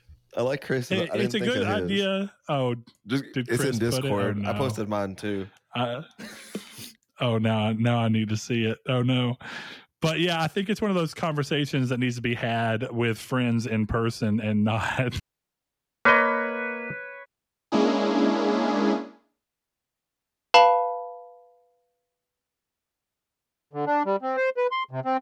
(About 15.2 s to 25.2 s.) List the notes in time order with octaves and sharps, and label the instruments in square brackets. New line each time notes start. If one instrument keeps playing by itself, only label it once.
[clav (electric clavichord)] A#3 D#5 [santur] B4 C#5
[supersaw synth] G#3 A#3 C#4 D4 E4 G#4
[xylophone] B4 F5 A5 B5
[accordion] D3
D4
G3
C4
C5
B4
C6
C3
C4